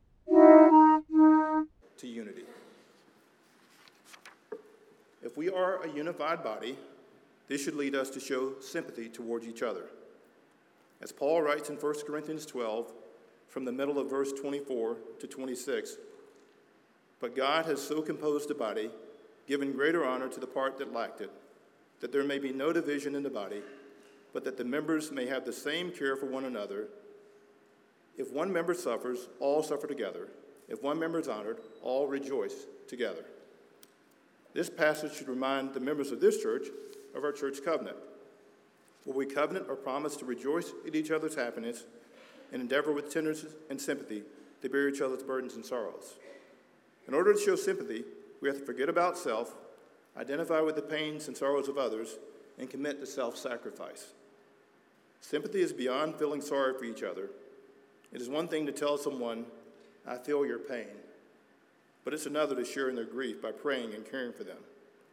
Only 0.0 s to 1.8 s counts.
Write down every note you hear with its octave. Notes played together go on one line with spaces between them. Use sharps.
D#4 E4 F#4 D#5
D#4 A#5
D#4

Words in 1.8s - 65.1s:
to unity. If we are a unified body, this should lead us to show sympathy towards each other. As Paul writes in 1 Corinthians 12, from the middle of verse 24 to 26, but God has so composed the body, given greater honor to the part that lacked it, that there may be no division in the body, but that the members may have the same care for one another. If one member suffers, all suffer together. If one member is honored, all rejoice together. This passage should remind the members of this church of our church covenant, where we covenant or promise to rejoice at each other's happiness and endeavor with tenderness and sympathy to bear each other's burdens and sorrows. In order to show sympathy, we have to forget about self, identify with the pains and sorrows of others, and commit to self sacrifice. Sympathy is beyond feeling sorry for each other. It is one thing to tell someone, I feel your pain but it's another to share in their grief by praying and caring for them.